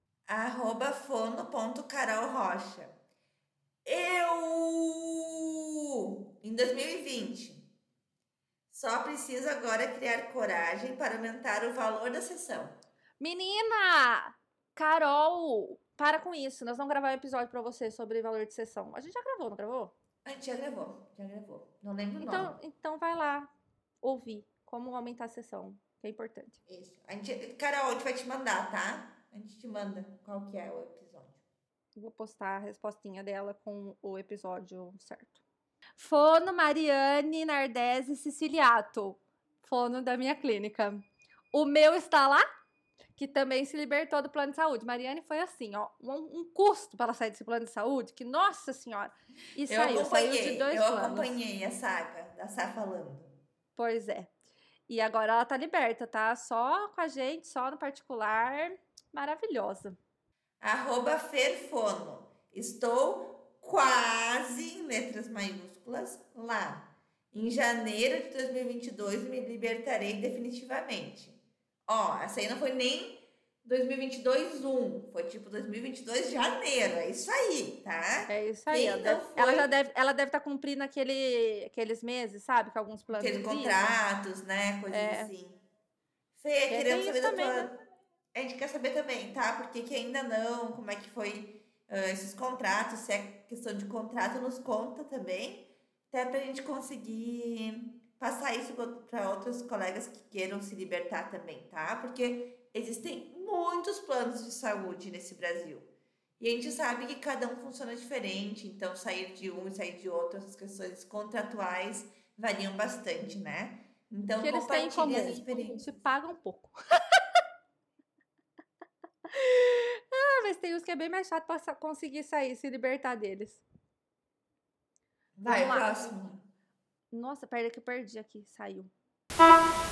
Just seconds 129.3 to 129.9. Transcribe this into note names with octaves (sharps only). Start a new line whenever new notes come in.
E4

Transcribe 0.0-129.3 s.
Arroba fono.carolrocha. Eu, em 2020, só preciso agora criar coragem para aumentar o valor da sessão. Menina! Carol! Para com isso. Nós vamos gravar um episódio pra você sobre valor de sessão. A gente já gravou, não gravou? A gente já gravou, já gravou. Não lembro o Então, nome. então vai lá ouvir como aumentar a sessão, que é importante. Isso. A gente, Carol, a gente vai te mandar, tá? A gente te manda qual que é o episódio. Eu Vou postar a respostinha dela com o episódio certo. Fono Mariane Nardese Siciliato. Fono da minha clínica. O meu está lá, que também se libertou do plano de saúde. Mariane foi assim, ó, um, um custo para ela sair desse plano de saúde, que nossa senhora. E Eu saiu, saiu acompanhei, de dois eu planos. acompanhei a saga da Sá falando. Pois é. E agora ela tá liberta, tá? Só com a gente, só no particular. Maravilhosa. Arroba Ferfono. Estou quase, em letras maiúsculas, lá. Em janeiro de 2022 me libertarei definitivamente. Ó, essa aí não foi nem 2022 1, foi tipo 2022 janeiro, é isso aí, tá? É isso aí. Ela, deve, foi- ela já deve ela deve estar cumprindo aquele, aqueles meses, sabe? Que alguns planos. Aqueles contratos, né, coisas É. assim. Fê, tem queremos saber da também, tua... né? a gente quer saber também, tá? Porque que ainda não, como é que foi uh, esses contratos, se é questão de contrato, nos conta também, até pra gente conseguir passar isso para outros colegas que queiram se libertar também, tá? Porque existem muitos planos de saúde nesse Brasil. E a gente sabe que cada um funciona diferente, então sair de um e sair de outro, essas questões contratuais variam bastante, né? Então, que eles têm em comum, as experiências. pagam um pouco. ah, mas tem uns que é bem mais chato para conseguir sair, se libertar deles. Vai, próximo. Nossa, peraí que eu perdi aqui, saiu.